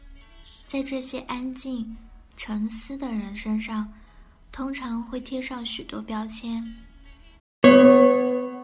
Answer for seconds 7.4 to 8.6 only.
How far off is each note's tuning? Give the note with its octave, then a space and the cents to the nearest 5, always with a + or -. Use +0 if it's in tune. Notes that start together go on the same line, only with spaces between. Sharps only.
B3 +20 C#5 -20